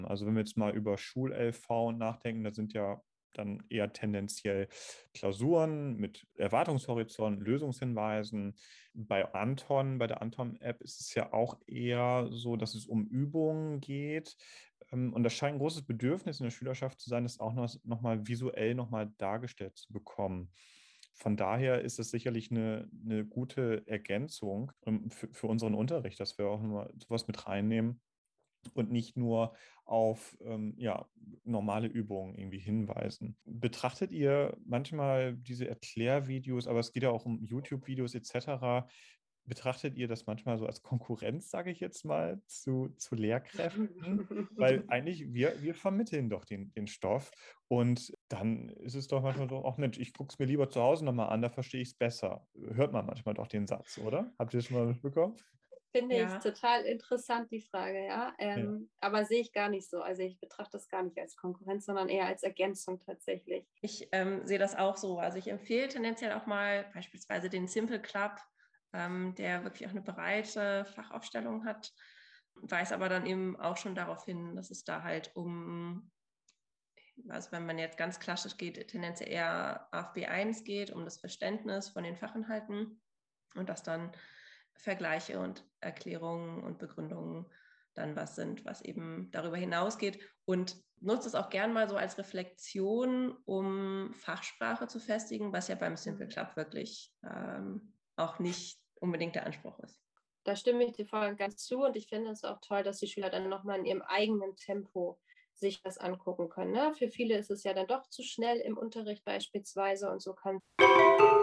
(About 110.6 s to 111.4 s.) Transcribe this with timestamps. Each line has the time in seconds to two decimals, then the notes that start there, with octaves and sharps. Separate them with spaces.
110.79 F4 G4 C5 F#5 B5
110.96 F4 E5
111.18 G#4 A4 A5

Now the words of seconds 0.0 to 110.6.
Also wenn wir jetzt mal über Schul-LV nachdenken, da sind ja dann eher tendenziell Klausuren mit Erwartungshorizont, Lösungshinweisen. Bei Anton, bei der Anton-App ist es ja auch eher so, dass es um Übungen geht. Ähm, und das scheint ein großes Bedürfnis in der Schülerschaft zu sein, das auch noch, noch mal visuell noch mal dargestellt zu bekommen. Von daher ist es sicherlich eine, eine gute Ergänzung ähm, für, für unseren Unterricht, dass wir auch nochmal sowas mit reinnehmen und nicht nur auf ähm, ja, normale Übungen irgendwie hinweisen. Betrachtet ihr manchmal diese Erklärvideos, aber es geht ja auch um YouTube-Videos etc., betrachtet ihr das manchmal so als Konkurrenz, sage ich jetzt mal, zu, zu Lehrkräften? Weil eigentlich wir, wir vermitteln doch den, den Stoff und dann ist es doch manchmal so, ach Mensch, ich gucke es mir lieber zu Hause nochmal an, da verstehe ich es besser. Hört man manchmal doch den Satz, oder? Habt ihr das schon mal mitbekommen? Finde ja. ich total interessant, die Frage, ja. Ähm, ja. Aber sehe ich gar nicht so. Also ich betrachte das gar nicht als Konkurrenz, sondern eher als Ergänzung tatsächlich. Ich ähm, sehe das auch so. Also ich empfehle tendenziell auch mal beispielsweise den Simple Club, ähm, der wirklich auch eine breite Fachaufstellung hat, weist aber dann eben auch schon darauf hin, dass es da halt um also wenn man jetzt ganz klassisch geht, tendenziell eher AFB 1 geht, um das Verständnis von den Fachinhalten und dass dann Vergleiche und Erklärungen und Begründungen dann was sind, was eben darüber hinausgeht. Und nutzt es auch gern mal so als Reflexion, um Fachsprache zu festigen, was ja beim Simple Club wirklich ähm, auch nicht unbedingt der Anspruch ist. Da stimme ich dir voll ganz zu und ich finde es auch toll, dass die Schüler dann nochmal in ihrem eigenen Tempo sich das angucken können. Ne? Für viele ist es ja dann doch zu schnell im Unterricht beispielsweise und so kann